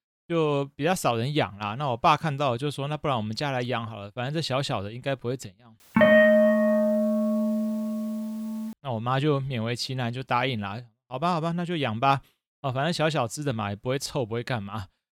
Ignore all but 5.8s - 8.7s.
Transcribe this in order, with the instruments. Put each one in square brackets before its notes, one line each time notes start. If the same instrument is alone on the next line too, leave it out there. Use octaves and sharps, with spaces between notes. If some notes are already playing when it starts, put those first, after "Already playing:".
[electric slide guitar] A3 D#5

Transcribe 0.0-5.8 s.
就比较少人养啦。那我爸看到了就说，那不然我们家来养好了，反正这小小的应该不会怎样。